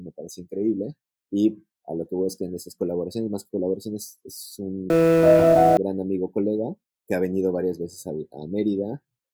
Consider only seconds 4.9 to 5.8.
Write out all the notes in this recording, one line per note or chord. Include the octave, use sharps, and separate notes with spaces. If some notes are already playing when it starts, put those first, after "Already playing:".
Already playing: E3
D#5
E5
E3 F#5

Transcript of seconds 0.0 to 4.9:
me parece increíble. Y a lo que voy es que en esas colaboraciones, más que colaboraciones, es un